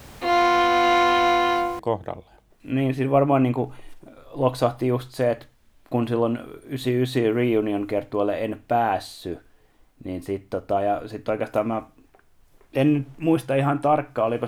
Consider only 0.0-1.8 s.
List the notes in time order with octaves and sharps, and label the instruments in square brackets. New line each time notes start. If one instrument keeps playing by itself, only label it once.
[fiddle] B3 F4